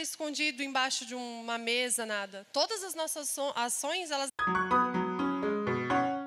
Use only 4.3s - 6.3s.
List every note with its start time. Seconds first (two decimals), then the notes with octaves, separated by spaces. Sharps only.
4.39 D#6 G#6
4.47 F#3
4.55 C#6 F#6
4.71 B3 B5 D#6
4.94 F#3
5.19 C#4
5.42 G#3
5.67 B2
5.90 C#4 C#5 F#5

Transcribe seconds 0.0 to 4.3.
escondido embaixo de uma mesa, nada. Todas as nossas ações, elas